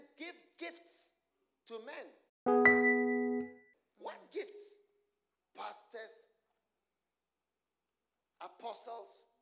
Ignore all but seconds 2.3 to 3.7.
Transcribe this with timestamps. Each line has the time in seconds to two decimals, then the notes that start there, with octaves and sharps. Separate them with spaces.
2.46 B3 G#4
2.65 B6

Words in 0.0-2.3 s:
give gifts to men.